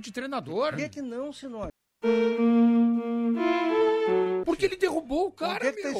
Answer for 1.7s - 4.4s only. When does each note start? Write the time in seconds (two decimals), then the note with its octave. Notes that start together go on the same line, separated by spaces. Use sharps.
2.03 A3 A#4
2.34 A#3
2.96 A#3
3.37 E4 F4
3.72 A4
4.06 F#3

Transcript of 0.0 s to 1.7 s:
de treinador. Por que, que não, Sinote?